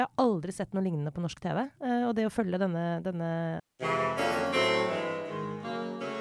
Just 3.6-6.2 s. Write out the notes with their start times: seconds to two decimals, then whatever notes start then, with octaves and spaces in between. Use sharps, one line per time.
3.79 F2 C3 E3 G#3
4.16 F2 D3 F#3 A#3 C#4
4.52 A2 F#3 A3 C4
4.89 G2 E3 G#3
5.26 G#2 D#3 G#3
5.63 C#3 F#3 A#3
6.00 C#3 F#3 A3 C#4